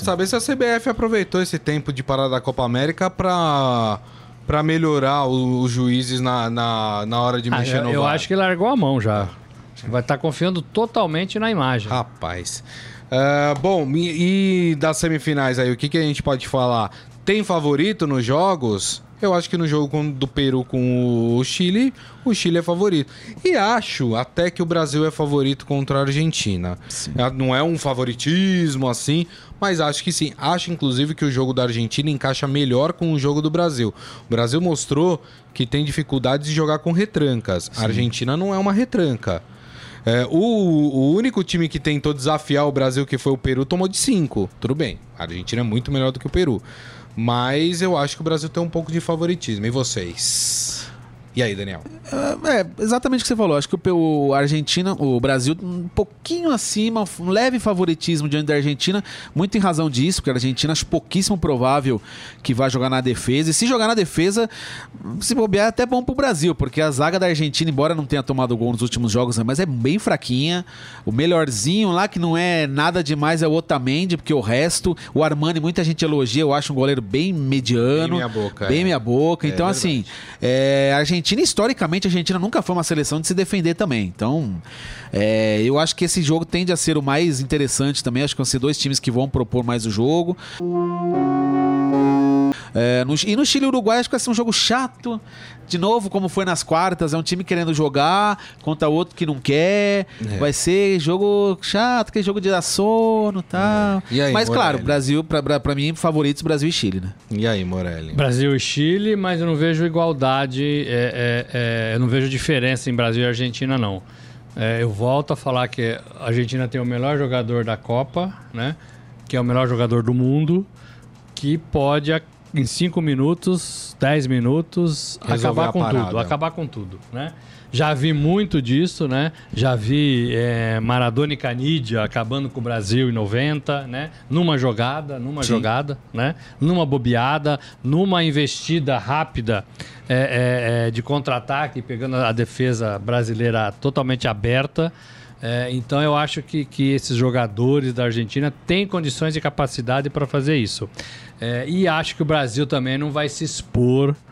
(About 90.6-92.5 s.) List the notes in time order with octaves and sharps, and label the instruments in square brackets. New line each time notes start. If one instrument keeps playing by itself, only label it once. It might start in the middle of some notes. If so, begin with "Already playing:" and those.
Already playing: [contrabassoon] F3
[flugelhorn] F4
[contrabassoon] C#3 [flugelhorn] F#4
[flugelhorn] F#4
[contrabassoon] C#3 [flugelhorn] G#4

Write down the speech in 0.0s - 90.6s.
saber se a CBF aproveitou esse tempo de parada da Copa América pra, pra melhorar o- os juízes na, na, na hora de Ah, mexer eu no eu VAR. acho que largou a mão já. Vai estar confiando totalmente na imagem. Rapaz. Ah, bom, e, e das semifinais aí, o que, que a gente pode falar? Tem favorito nos jogos? Eu acho que no jogo com- do Peru com o Chile, o Chile é favorito. E acho até que o Brasil é favorito contra a Argentina. É, Não é um favoritismo assim, mas acho que sim. Acho inclusive que o jogo da Argentina encaixa melhor com o jogo do Brasil. O Brasil mostrou que tem dificuldades de jogar com retrancas. A Argentina não é uma retranca. É, o, o único time que tentou desafiar o Brasil, que foi o Peru, tomou de 5. Tudo bem. A Argentina é muito melhor do que o Peru. Mas eu acho que o Brasil tem um pouco de favoritismo. E vocês? E aí, Daniel? É, exatamente o que você falou. Acho que o, Argentina, o Brasil, um pouquinho acima, um leve favoritismo diante da Argentina, muito em razão disso, porque a Argentina acho pouquíssimo provável que vai jogar na defesa. E se jogar na defesa, se bobear, é até bom pro Brasil, porque a zaga da Argentina, embora não tenha tomado gol nos últimos jogos, né, mas é bem fraquinha. O melhorzinho lá, que não é nada demais, é o Otamendi, porque o resto, o Armani, muita gente elogia, eu acho um goleiro bem mediano. Bem meia boca, Bem é. meia boca. É então, verdade. assim, é, a Argentina Argentina, historicamente, a Argentina nunca foi uma seleção de se defender também. Então, é, eu acho que esse jogo tende a ser o mais interessante também. Acho que vão ser dois times que vão propor mais o jogo.